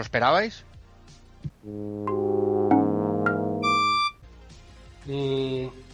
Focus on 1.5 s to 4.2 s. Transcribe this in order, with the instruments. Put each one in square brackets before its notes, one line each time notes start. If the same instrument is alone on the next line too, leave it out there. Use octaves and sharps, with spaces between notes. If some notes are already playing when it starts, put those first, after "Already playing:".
[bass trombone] G#2
[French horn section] F#4 G4 [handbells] C6
[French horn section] E3 A#3 [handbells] C#4 D#4 F#5
[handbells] F6
[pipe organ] D6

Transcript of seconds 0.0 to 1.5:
esperabais?